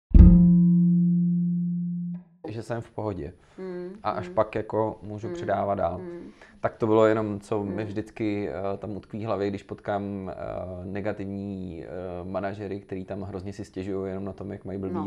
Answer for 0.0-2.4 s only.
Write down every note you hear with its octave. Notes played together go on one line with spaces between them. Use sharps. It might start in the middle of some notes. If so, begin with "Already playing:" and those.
F3 E4